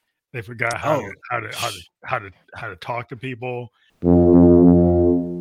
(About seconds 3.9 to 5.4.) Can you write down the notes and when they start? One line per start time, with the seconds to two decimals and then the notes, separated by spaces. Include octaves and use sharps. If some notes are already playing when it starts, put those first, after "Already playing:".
4.04 F2
4.34 F2
4.63 F2